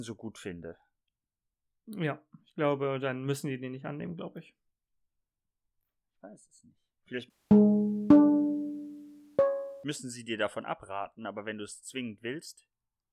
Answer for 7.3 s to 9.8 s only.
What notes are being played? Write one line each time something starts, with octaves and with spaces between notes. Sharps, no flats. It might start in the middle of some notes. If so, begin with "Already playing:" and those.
G#3
D4
C#5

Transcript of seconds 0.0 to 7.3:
so gut finde. ja, ich glaube, dann müssen die den nicht annehmen, glaube ich. Ich weiß es nicht. Vielleicht